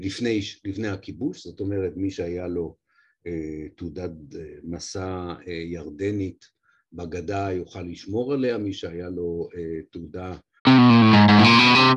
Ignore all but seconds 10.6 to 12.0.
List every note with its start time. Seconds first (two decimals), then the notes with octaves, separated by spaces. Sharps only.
10.67 C3
10.78 B2
10.90 A#2
11.02 A2
11.13 G#2
11.29 G#2
11.39 A2
11.44 A#2
11.59 B2
11.75 C3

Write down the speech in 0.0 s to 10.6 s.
לפני, לפני הכיבוש, זאת אומרת מי שהיה לו אה, תעודת מסע ירדנית בגדה יוכל לשמור עליה, מי שהיה לו תעודה